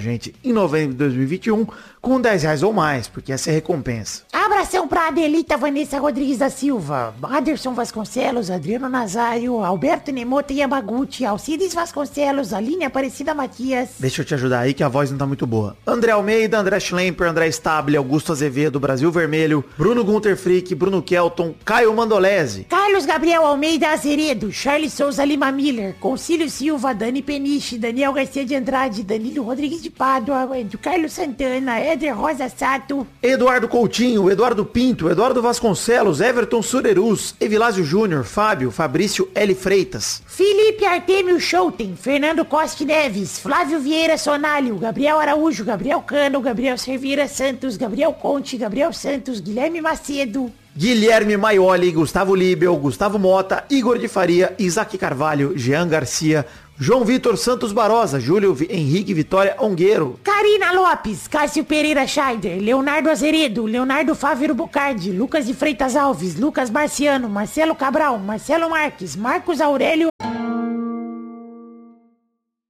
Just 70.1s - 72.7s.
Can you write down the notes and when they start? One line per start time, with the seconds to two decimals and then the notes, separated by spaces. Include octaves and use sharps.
70.20 A#3 E4 A4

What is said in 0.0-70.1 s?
gente em novembro de 2021 com 10 reais ou mais, porque essa é a recompensa. Abração pra Adelita Vanessa Rodrigues da Silva, Aderson Vasconcelos, Adriano Nazário, Alberto Nemota Yamaguchi, Alcides Vasconcelos, Aline Aparecida Matias. Deixa eu te ajudar aí que a voz não tá muito boa. André Almeida, André Schlemper, André Stable, Augusto Azevedo, Brasil Vermelho, Bruno Gunter Frick, Bruno Kelton, Caio Mandolese, Carlos Gabriel Almeida Azeredo, Charles Souza Lima Miller, Concílio Silva, Dani Peniche, Daniel Garcia de Andrade, Danilo Rodrigues de Pádua, Carlos Santana, Éder Rosa Sato, Eduardo Coutinho, Eduardo Pinto, Eduardo Vasconcelos, Everton Surerus, Evilásio Júnior, Fábio, Fabrício L. Freitas, Felipe Artemio Schouten, Fernando Costa Neves, Flávio Vieira Sonalho, Gabriel Araújo, Gabriel Cano, Gabriel Servira Santos, Gabriel Conte, Gabriel Santos, Guilherme Macedo, Guilherme Maioli, Gustavo Libel, Gustavo Mota, Igor de Faria, Isaac Carvalho, Jean Garcia, João Vitor Santos Barosa, Júlio Henrique Vitória Ongueiro, Karina Lopes, Cássio Pereira Scheider, Leonardo Azeredo, Leonardo Fávero Bocardi, Lucas de Freitas Alves, Lucas Marciano, Marcelo Cabral, Marcelo Marques, Marcos Aurélio